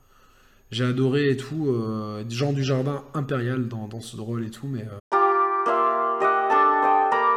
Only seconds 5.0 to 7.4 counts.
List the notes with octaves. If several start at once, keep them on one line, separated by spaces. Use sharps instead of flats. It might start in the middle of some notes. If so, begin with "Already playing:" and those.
F4 G4 A#5 D6
A#3 F4 E5 C6
G4 D#5 E5 F#5
D4 A4 A5
C5 D#5 G5
A#3 A#5 B5 D6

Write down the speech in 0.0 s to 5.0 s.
j'ai adoré et tout. Jean du Jardin impérial dans, dans ce rôle et tout, mais.